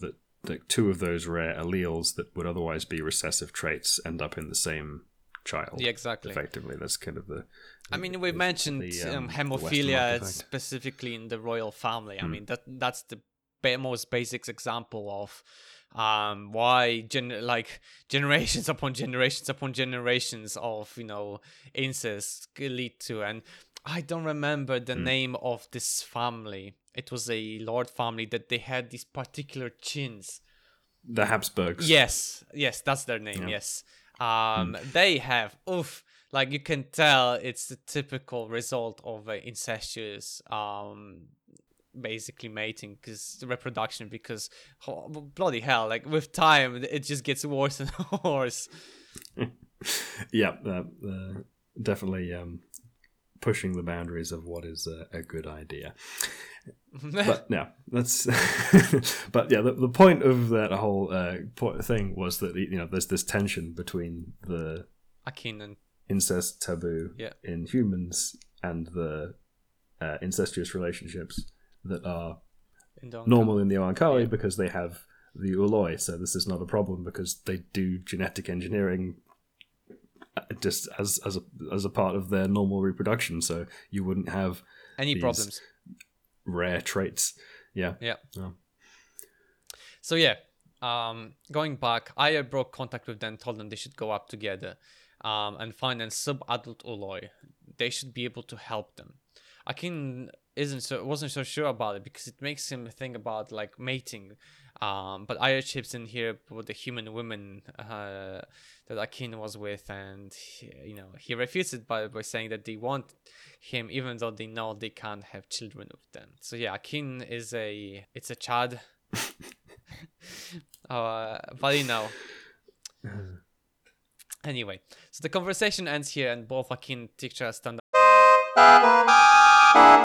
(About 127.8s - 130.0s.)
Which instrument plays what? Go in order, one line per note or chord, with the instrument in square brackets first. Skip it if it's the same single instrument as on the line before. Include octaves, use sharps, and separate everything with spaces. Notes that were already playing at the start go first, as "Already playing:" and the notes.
[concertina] C5 D#5
B3 G#4 E5 F5 G5 F#6
A#3 B4
G5 G#5 D6 D#6 F6
A#3 D4 E4 G#4 E5 F#5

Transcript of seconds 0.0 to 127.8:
that, that two of those rare alleles that would otherwise be recessive traits end up in the same child. yeah, exactly. Effectively, that's kind of the. I mean, we mentioned the, um, um, hemophilia specifically in the royal family. I mean, that that's the most basic example of um, why gen- like generations upon generations upon generations of you know incest lead to. And I don't remember the name of this family. It was a lord family that they had these particular chins. The Habsburgs. Yes, yes, that's their name. Yeah. Yes, um, they have oof. Like you can tell, it's the typical result of a incestuous, um, basically mating, because reproduction. Because oh, bloody hell, like with time, it just gets worse and worse. yeah, uh, uh, definitely um, pushing the boundaries of what is a, a good idea. but yeah, that's. but yeah, the, the point of that whole uh, thing was that you know there's this tension between the Akin and incest taboo Yeah. in humans and the uh, incestuous relationships that are in normal in the Oankali Yeah. because they have the ooloi. So this is not a problem because they do genetic engineering just as as a as a part of their normal reproduction. So you wouldn't have any problems. rare traits. Yeah. Yeah. Oh. So yeah, um, going back, I broke contact with them, told them they should go up together um, and find a sub-adult ooloi. They should be able to help them. Akin isn't so wasn't so sure about it because it makes him think about like mating. Um, but Aya chips in here with the human women uh, that Akin was with, and he, you know he refutes it by, by saying that they want him even though they know they can't have children with them. So yeah, Akin is a it's a Chad. uh, but you know. Anyway, so the conversation ends here, and both Akin and Tikcha stand